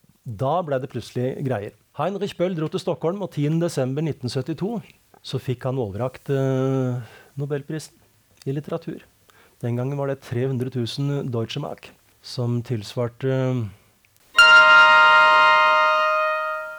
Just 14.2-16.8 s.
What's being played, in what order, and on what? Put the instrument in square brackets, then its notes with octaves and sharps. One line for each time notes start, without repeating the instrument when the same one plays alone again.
[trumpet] D#5 [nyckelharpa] A#5 C6 [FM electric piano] F6